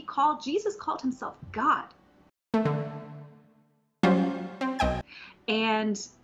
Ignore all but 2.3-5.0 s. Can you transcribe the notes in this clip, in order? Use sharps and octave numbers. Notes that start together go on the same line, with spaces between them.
A3
D3
F#3 G3 C#4 F4 C5
C4
B1 D#5 G5 G#6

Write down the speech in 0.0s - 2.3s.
called, Jesus called himself God.